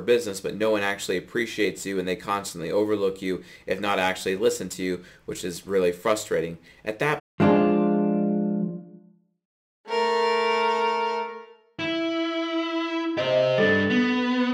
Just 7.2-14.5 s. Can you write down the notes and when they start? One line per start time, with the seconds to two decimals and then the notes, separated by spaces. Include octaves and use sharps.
7.40 F3 G#3 D4 F4
9.88 A3 A#4
11.79 E4
13.17 G4 C5 D#5
13.58 G3 D4 A4 A6
13.90 B3